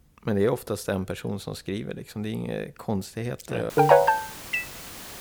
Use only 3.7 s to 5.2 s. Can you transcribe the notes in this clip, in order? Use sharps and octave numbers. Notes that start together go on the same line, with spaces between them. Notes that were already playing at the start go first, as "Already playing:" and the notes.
D3 A#4 G5
B4 C#5 E5 F#5 G#5 A#5
A5 G6
B6 E7